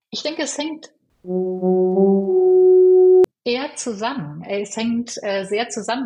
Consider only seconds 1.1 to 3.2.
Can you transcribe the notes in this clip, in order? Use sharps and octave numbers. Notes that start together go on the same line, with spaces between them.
F#3
F#3
G3
F#4